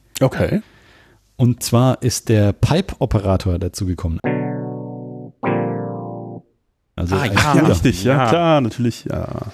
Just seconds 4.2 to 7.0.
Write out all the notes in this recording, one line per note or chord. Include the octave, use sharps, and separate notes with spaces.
B2 D3 F#3
A#2 D3 F3 G3 A#3 C4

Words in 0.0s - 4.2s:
Okay. Und zwar ist der Pipe-Operator dazugekommen.